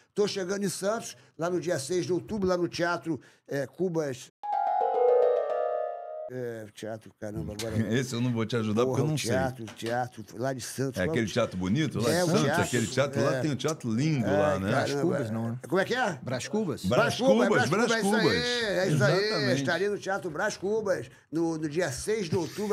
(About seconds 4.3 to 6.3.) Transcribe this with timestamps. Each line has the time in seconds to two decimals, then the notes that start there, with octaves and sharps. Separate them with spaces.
4.43 G#5
4.53 F5 G5
4.67 E5 F#5
4.81 A#4 C5
4.94 A4 B4
5.08 C#5 D#5
5.22 D5 E5
5.36 D5 E5
5.50 D#5 F5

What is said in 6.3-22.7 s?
é, teatro, caramba, agora. Esse eu não vou te ajudar porque eu Porra, não o sei. teatro, teatro, lá de Santos. É Qual- aquele teatro bonito lá É, de Santos? teatro, aquele teatro é. lá tem um teatro lindo lá, né? Caramba, Cubas, não, né? Como é que é? Brás Cubas? Brás Cubas, Cubas, Brás é isso Cubas. aí, é isso aí. No Teatro Brás Cubas, no, no dia 6 de outubro.